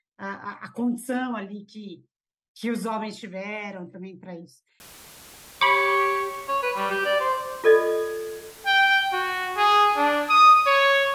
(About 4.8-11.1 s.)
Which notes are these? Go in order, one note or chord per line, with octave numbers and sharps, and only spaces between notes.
G4 C#5 B5 D6 C#7
C#5
B4
G3
G4
D5
C5
F4 A4 D5 D#5
G5
F#4
G#4
D4
D#6
C#5